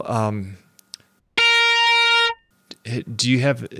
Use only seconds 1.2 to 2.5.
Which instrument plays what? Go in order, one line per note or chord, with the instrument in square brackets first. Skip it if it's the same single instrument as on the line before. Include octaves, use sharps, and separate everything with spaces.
[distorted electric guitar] A#4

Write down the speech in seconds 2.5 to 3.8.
do you have